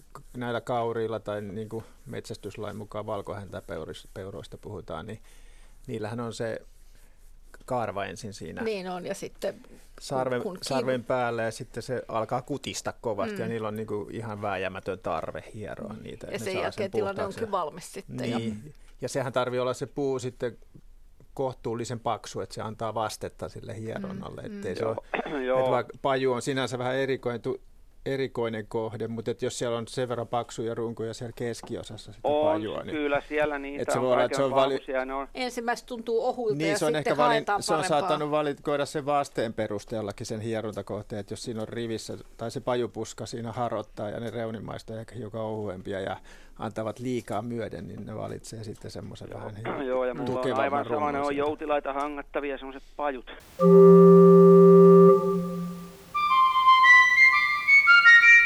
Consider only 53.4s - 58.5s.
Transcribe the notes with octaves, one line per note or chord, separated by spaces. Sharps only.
F3 G4
D6
C6
C6
C6
B6
C7
D6
C#7
F6
A#6
D7